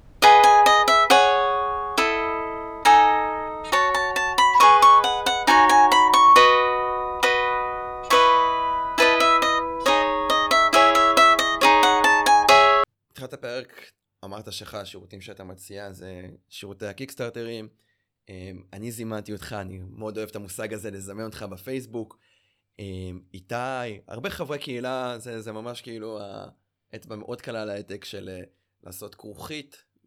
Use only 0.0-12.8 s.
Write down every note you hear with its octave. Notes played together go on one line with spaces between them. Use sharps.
G#4 B4 D#5 F#5
G#5
D#5
E5
G#4 C#5 F#5
E4 A4 D#5
D#4 A4 D#5 G#5
F#4 C#5 A5
A5
A5
B5
G#4 B4 D#5 C#6
C#6
F#5
F#5
D#4 F#4 C#5 G#5
G#5
B5
C#6
F#4 B4 D#5
F#4 B4 D#5
E4 B4 D#5 C#6
E4 B4 D#5 A5
E5
D#5
D#4 G#4 C#5 D#5
D#5
E5
E4 G#4 C#5 E5
E5
E5
D#5
D#4 G#4 C#5
F#5
A5
G#5
G#4 C#5 E5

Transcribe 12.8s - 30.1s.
בתחילת הפרק אמרת שאחד השירותים שאתה מציע זה שירותי הקיקסטארטרים. אמ, אני זימנתי אותך, אני מאוד אוהב את המושג הזה לזמן אותך בפייסבוק. אמ, איתי, הרבה חברי קהילה, זה, זה ממש כאילו האצבע מאוד קלה על העתק של אה, לעשות כרוכית,